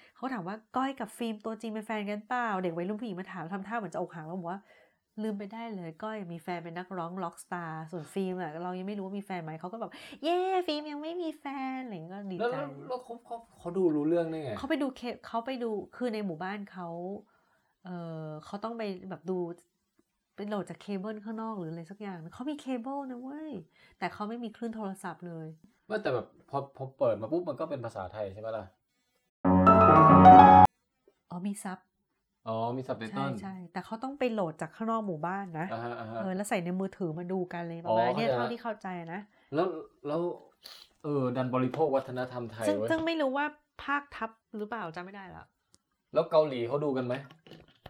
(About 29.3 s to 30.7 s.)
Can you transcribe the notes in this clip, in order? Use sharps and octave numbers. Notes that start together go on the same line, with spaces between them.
F#2
A3 E6
D#6
D#3
C#6
F#2
F#5
F#2
G#5